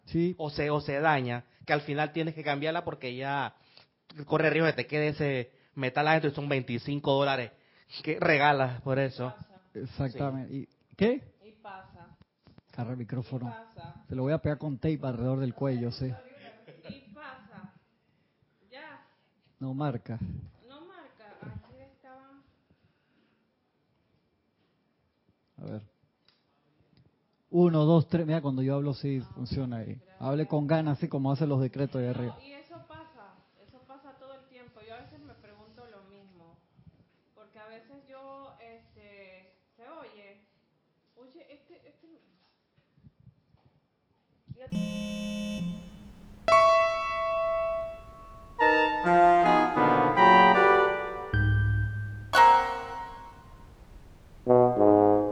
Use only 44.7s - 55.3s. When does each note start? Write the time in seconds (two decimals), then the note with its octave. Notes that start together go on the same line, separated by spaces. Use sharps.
44.72 F3 G#3
46.48 E5 C#6
48.60 D#4 A#4 B4 A5 A#5
49.04 F3
49.44 B3 D#4 F#4 G#4
49.75 B2 D3 D#3 F3 A#3 B3
50.17 A#2 F#3 G#4 G5 A#5 B5
50.54 F#4 G4 A4 B4 D5
51.33 C2 G#2 G6
52.33 A#3 C4 F#5 C#6
54.47 B2
54.77 G#2